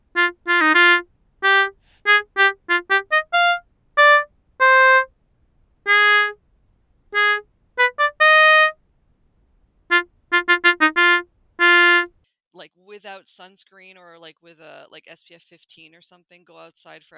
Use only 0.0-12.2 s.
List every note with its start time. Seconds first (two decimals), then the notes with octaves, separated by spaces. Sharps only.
0.16 F4
0.48 F4
0.61 D#4
0.75 F4
1.43 G4
2.07 G#4
2.38 G4
2.69 F4
2.91 G4
3.12 D#5
3.33 F5
3.98 D5
4.61 C5
5.88 G#4
7.15 G#4
7.79 B4
7.99 D5
8.21 D#5
9.91 F4
10.33 F4
10.49 F4
10.64 F4
10.81 D#4
10.96 F4
11.61 F4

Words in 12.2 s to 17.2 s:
like without sunscreen or like with a like SPF 15 or something, go outside for